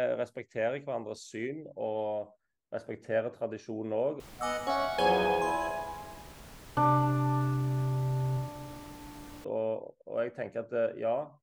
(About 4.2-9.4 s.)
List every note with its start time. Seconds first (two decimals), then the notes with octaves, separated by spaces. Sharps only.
4.41 B3 D#5 F#5 G#5 D6 E6
4.67 C#4 C#5 E5 F#5
4.98 E2 F3 F#3 B3 C5 G#5
5.42 E4 C6
6.77 C3 D4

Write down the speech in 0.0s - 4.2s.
respekterer hverandres syn og respekterer tradisjonen òg.